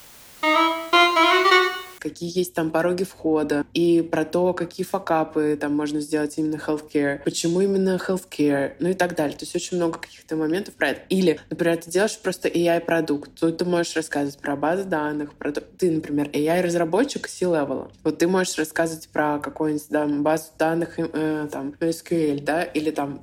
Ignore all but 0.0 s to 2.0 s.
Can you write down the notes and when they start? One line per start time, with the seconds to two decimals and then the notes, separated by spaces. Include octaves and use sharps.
0.43 D#4
0.54 E4
0.93 F4
1.16 E4
1.24 F4
1.32 F#4
1.44 G4
1.51 F#4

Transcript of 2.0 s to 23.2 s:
какие есть там пороги входа, и про то, какие факапы там можно сделать именно healthcare, почему именно healthcare, ну и так далее. То есть очень много каких-то моментов про это. Или, например, ты делаешь просто AI-продукт, то ты можешь рассказывать про базы данных, про ты, например, AI-разработчик C-level. Вот ты можешь рассказывать про какую-нибудь базу данных, э, там, SQL, да, или там,